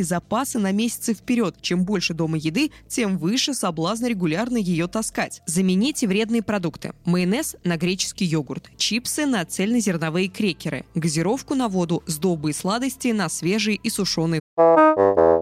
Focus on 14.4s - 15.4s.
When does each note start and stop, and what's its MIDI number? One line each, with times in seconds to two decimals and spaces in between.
14.58 14.75 52
14.76 14.90 63
14.96 15.10 43
15.17 15.35 40